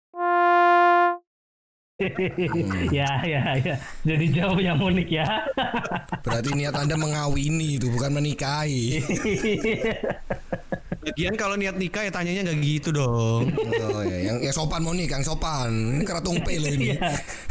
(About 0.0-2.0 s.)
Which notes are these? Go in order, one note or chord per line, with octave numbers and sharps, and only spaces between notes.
F4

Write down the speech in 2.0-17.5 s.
Ya, ya, ya. Jadi jauh ya Monik ya. berarti niat anda mengawini itu bukan menikahi Lagian kalau niat nikah ya tanyanya nggak gitu dong. oh ya yang, yang sopan Monik yang sopan ini keratung P loh ini Iya.